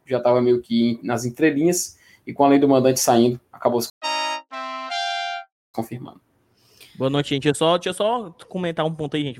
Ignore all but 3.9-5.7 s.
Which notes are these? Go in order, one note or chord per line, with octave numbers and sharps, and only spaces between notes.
C#4 E4 D#5 A#5
C4 E5
F5 G5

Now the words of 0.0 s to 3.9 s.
Já estava meio que nas entrelinhas, e com a lei do mandante saindo, acabou se